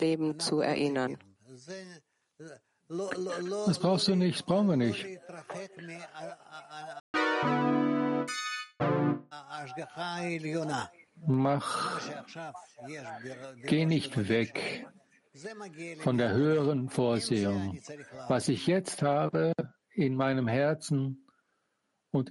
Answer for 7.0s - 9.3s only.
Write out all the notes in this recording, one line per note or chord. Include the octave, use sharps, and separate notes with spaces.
D#4 F#4 A#4 B4 D5
D3 B3 E4
D#6 F#6 A6 C7 C#7
B2 D3 F3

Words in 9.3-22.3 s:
Mach, geh nicht weg von der höheren Vorsehung. Was ich jetzt habe in meinem Herzen und